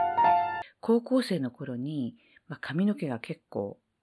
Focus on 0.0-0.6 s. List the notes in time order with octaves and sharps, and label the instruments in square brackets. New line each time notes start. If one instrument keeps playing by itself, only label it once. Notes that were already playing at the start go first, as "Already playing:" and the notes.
Already playing: [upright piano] F5 F#5 A5
A#5
F5 A5